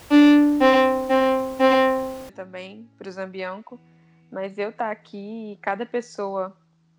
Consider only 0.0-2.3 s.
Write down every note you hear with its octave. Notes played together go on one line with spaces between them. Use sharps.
D4
C4
C4
C4